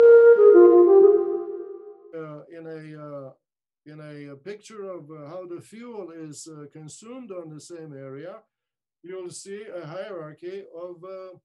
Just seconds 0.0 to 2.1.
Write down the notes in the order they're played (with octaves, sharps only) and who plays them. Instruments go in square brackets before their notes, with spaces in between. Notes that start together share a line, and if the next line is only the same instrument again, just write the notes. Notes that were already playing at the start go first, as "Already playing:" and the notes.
Already playing: [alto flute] A#4
G#4
F4
F4
G4
G#4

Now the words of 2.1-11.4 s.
uh, in a uh, in a, picture of uh, how the fuel is consumed on the same area, you'll see a hierarchy of